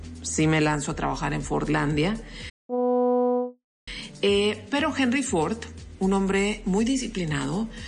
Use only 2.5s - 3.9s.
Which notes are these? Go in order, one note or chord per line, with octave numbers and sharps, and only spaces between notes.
B3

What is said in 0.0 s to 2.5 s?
si me lanzo a trabajar en Fordlandia.